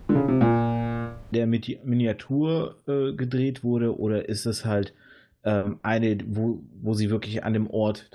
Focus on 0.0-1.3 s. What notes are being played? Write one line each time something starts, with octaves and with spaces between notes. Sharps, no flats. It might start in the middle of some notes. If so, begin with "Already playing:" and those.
D3
C#3
C3
A#2